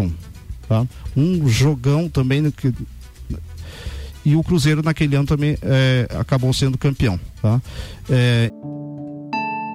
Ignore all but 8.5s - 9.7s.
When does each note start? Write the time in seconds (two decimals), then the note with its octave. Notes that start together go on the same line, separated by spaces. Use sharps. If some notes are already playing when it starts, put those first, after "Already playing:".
Already playing: A3 D4
8.63 D3
8.98 D3
9.32 A3 A5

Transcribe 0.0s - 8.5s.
a 1 tá? Um jogão também no que e o Cruzeiro naquele ano também eh, acabou sendo campeão, tá? Eh,